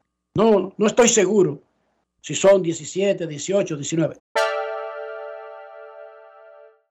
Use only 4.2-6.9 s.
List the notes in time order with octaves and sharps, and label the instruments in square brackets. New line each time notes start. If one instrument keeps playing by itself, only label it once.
[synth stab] A4 D5 E5 G5 F6